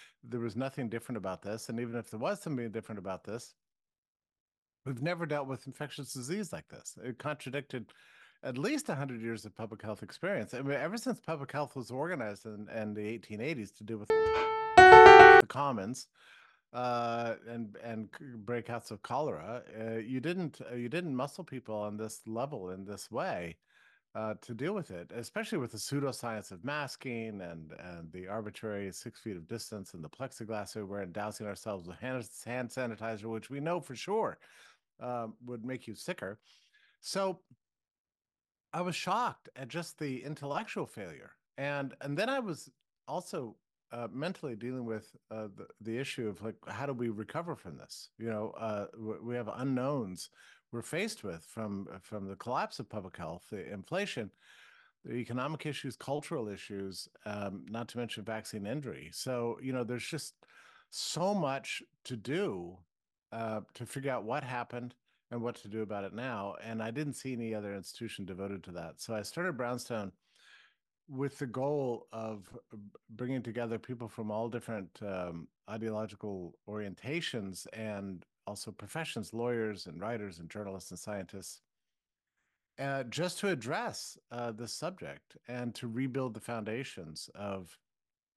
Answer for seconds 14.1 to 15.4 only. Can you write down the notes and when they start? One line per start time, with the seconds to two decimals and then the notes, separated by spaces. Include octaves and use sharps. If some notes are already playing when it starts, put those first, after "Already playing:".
Already playing: A4
14.77 F#4
14.92 A4
15.06 G4
15.19 F#4